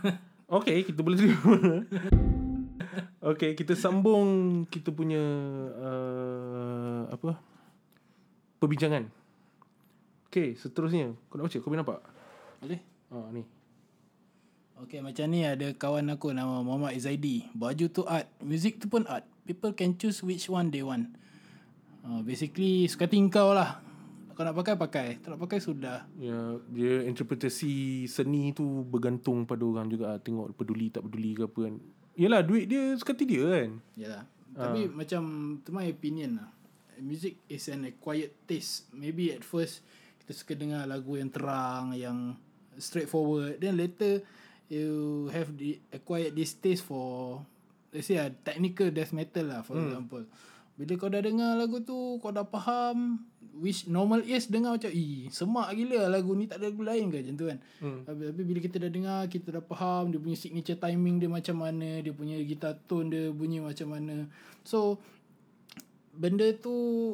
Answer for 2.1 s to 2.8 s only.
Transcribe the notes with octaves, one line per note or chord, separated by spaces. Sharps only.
C4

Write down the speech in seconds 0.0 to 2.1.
Okay kita boleh terima.